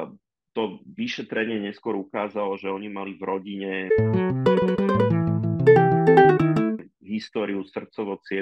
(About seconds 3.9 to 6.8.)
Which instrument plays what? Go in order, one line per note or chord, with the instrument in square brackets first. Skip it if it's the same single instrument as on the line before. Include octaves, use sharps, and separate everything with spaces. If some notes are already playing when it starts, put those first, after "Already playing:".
Already playing: [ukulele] A4
[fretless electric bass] A2
F#3
C3
[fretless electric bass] F#3 [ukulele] B4
[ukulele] B4
[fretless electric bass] F#3
[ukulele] B4
[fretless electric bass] G3 [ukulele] B4
[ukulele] C5
[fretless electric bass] A2
[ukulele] B4
[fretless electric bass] E3
A2
E3
C3
[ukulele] A4
[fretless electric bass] E3 [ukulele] G4
[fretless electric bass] E3
[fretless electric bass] C4 [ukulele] A4
[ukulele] G4
[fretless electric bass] D#3 [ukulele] F#4
[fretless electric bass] D#3 [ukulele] E4
[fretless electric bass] A3 [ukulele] E4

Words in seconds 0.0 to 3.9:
to vyšetrenie neskôr ukázalo, že oni mali v rodine